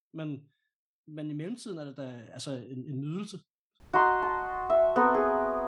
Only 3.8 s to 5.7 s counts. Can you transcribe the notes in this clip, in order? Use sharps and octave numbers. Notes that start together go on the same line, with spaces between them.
F#4 D#5 A#5 C6
A5
E5
B3 C4 A4 A#4
G#4